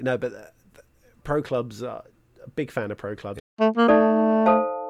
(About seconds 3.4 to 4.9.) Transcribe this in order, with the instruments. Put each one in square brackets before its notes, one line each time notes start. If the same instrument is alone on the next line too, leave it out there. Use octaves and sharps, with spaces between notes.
[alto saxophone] A3
A#3
[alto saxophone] A3 [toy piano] D#4 A4 D5
[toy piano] A4 C5 F5 A5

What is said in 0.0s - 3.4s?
No, but uh, th- pro clubs are a big fan of pro clubs.